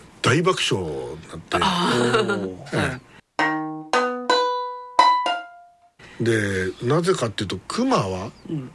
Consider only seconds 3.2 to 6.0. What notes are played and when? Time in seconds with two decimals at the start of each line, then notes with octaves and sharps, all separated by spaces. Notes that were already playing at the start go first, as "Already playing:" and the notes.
3.39 D#3
3.93 B3
4.30 B4
4.99 B5
5.26 F5